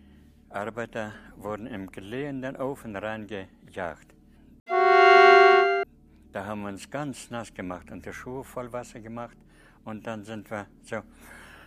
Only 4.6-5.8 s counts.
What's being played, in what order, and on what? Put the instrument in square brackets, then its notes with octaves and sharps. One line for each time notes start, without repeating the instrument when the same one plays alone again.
[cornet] F#4 [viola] G4 F5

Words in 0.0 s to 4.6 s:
Arbeiter wurden im gelähenden Ofen reingejagt.